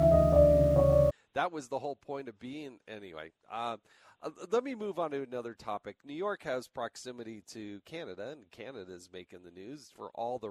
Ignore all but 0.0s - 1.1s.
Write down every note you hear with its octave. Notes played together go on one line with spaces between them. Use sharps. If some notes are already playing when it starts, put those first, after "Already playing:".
Already playing: D2 C#3 E3 E5 F5
D2 D#5
D2 D5
C#3
C#3 C#5
D5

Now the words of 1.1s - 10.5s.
That was the whole point of being. Anyway, uh, uh, let me move on to another topic. New York has proximity to Canada, and Canada is making the news for all the